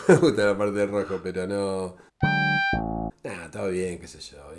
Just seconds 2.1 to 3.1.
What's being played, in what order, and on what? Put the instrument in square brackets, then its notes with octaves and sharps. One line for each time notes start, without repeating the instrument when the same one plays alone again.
[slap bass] D3 F#3 G#3 [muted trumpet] G5
[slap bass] A1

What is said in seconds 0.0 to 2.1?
me gusta la parte del rojo, pero no.